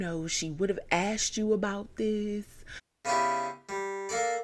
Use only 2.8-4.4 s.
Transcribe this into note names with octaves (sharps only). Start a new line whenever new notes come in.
C#3 B3 C#4 D4 E4 G4
G3
A#3 D4 A4 D5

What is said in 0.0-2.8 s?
know, she would have asked you about this